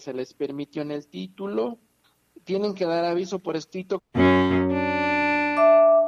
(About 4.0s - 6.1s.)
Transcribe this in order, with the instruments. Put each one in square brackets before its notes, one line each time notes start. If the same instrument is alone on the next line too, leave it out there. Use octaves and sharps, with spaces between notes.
[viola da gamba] F#2 C#4
D4
[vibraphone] E5 D6